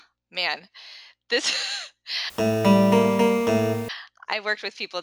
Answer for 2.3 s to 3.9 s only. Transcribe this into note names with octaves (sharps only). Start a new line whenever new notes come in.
A2
G3
A#3
A#3
A2